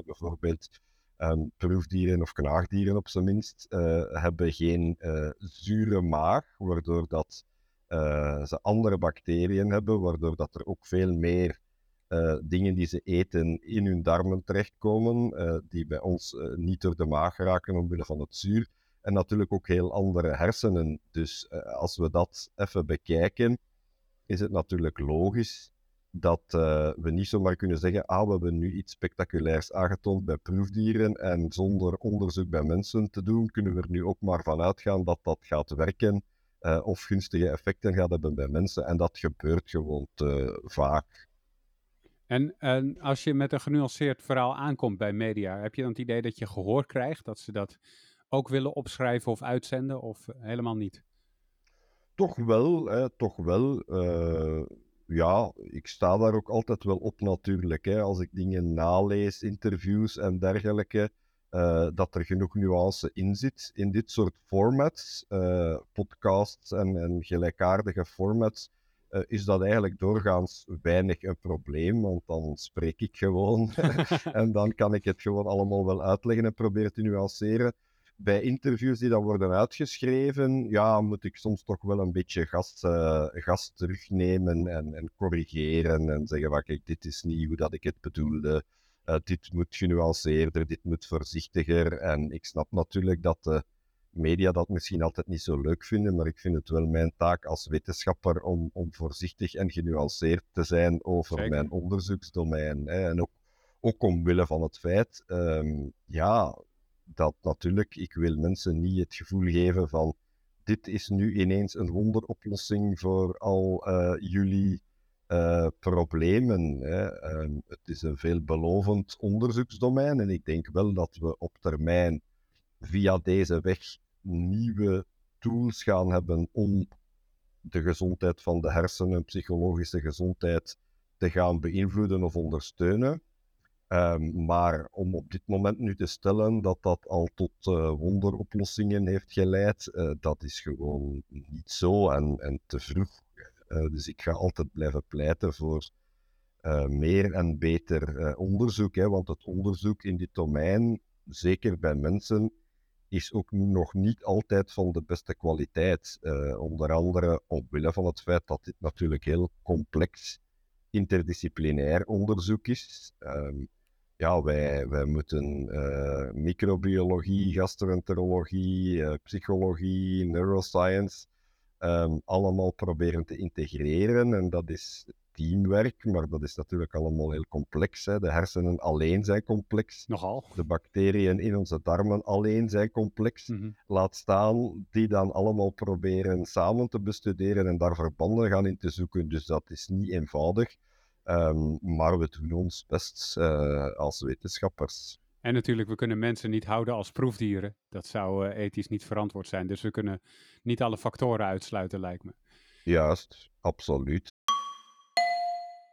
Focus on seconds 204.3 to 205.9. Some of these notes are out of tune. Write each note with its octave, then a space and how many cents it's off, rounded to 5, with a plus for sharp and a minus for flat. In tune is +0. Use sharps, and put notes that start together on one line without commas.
C#6 +30
F5 +5